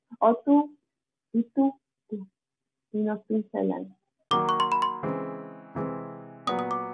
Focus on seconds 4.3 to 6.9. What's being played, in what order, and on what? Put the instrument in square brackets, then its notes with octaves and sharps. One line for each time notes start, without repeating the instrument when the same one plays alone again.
[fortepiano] D#3 F#3 A#3 [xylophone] D6
[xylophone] C#6
C6
B5
C6
[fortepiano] C#3 E3 G#3 C4
C3 E3 G#3 C4
[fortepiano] A#2 F#3 B3 [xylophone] D#6
[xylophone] D#6
D6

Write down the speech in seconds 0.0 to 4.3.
o tú, y tú, tú, y nos pincelan.